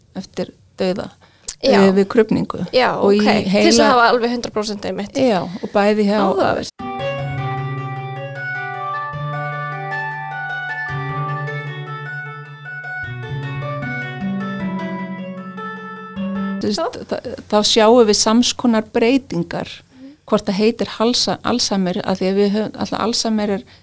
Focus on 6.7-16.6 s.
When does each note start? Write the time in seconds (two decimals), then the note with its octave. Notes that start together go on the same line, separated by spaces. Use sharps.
6.79 B3 G4
6.99 C#3 C#5
7.18 C#3 F#5
7.30 B2
7.37 C#3 G4
7.57 C#3 G4
7.78 G4
7.96 G4
8.16 C#5
8.35 F#5
8.55 G4
8.74 D5
8.93 A5
9.13 D3 D5
9.33 F#5
9.52 D5
9.72 G4
9.91 A5
10.11 G4
10.31 F#5
10.49 F#5
10.69 A5
10.88 C#3 G4
11.09 D3 D5
11.28 A5
11.47 A4
11.67 F#4
11.87 A4
12.05 F#5
12.26 A4
12.45 A4
12.65 F#5
12.84 F#5
13.03 B2 F#4
13.23 A4
13.29 C#3
13.43 F#4
13.55 C#3
13.62 D5
13.82 B3 F#5
14.02 F#4
14.21 G3 F#4
14.40 A4
14.59 F#3 E4
14.79 E4
14.99 E4
15.18 C#5
15.37 A4
15.57 A4
15.76 A4
15.96 A4
16.16 G3 C#5
16.35 G3 A4